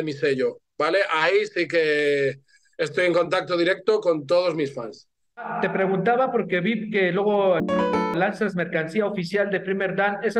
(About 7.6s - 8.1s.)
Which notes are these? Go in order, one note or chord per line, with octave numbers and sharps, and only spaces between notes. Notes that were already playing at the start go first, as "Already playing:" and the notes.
Already playing: F#3 A3 D4 F4
C#5
B4
A4